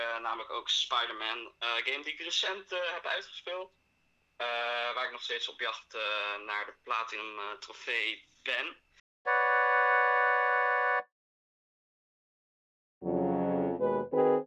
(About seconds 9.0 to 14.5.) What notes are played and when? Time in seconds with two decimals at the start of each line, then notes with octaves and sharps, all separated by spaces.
9.26 B4 C#5 D5 F#5
13.03 F2 C#3 F#3
13.80 D#2 B2 G#3 B4
14.12 D#3 C4 F#4 G#4 B4